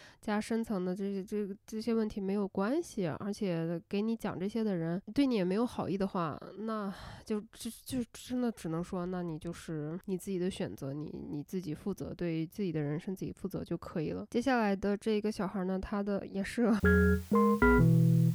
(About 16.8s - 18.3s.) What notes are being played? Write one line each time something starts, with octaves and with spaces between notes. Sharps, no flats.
E2 F#3 G#4 F6 G#6
G#3 A#4 C6
A#1 B3 G#4 B5 F6 B6
B2 E3